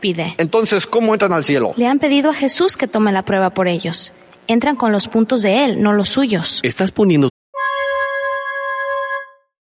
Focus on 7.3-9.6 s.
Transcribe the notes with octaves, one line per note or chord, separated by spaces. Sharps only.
C#5 C6 G#6